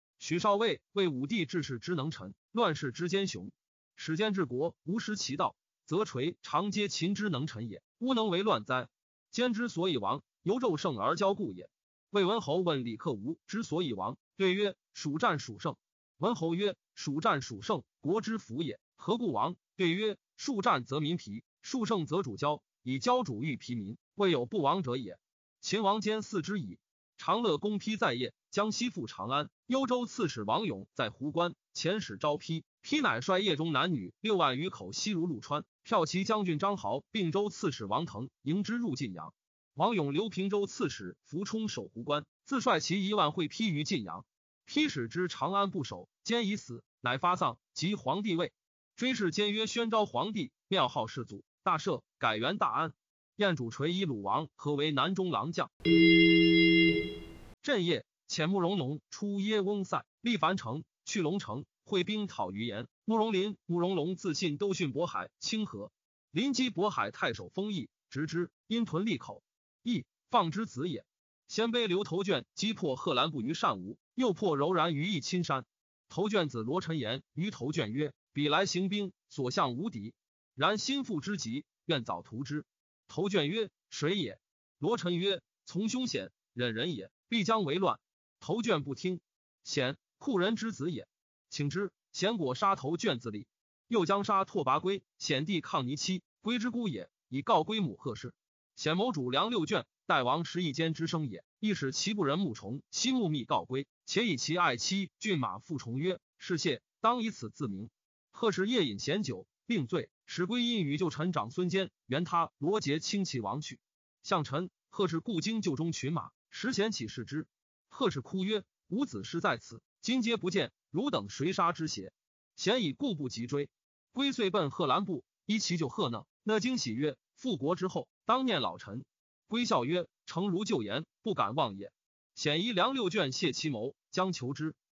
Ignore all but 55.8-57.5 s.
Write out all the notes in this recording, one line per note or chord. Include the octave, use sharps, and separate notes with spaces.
F3 E4 G#4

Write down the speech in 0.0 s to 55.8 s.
许少尉为武帝治世之能臣，乱世之奸雄，始兼治国无失其道，则垂常皆秦之能臣也，乌能为乱哉？坚之所以亡，由纣胜而骄故也。魏文侯问李克吴之所以亡，对曰：蜀战蜀胜。文侯曰：蜀战蜀胜，国之福也，何故亡？对曰：数战则民疲。数胜则主骄，以骄主欲疲民，未有不亡者也。秦王坚嗣之矣。长乐公丕在业，江西赴长安。幽州刺史王勇在壶关，遣使招丕，丕乃率夜中男女六万余口西如陆川，骠骑将军张豪、并州刺史王腾迎之入晋阳。王勇留平州刺史伏冲守壶关，自率其一万会披于晋阳。丕使之长安不守，坚已死，乃发丧，即皇帝位。追谥坚曰宣昭皇帝，庙号世祖。大赦，改元大安。燕主垂以鲁王何为南中郎将。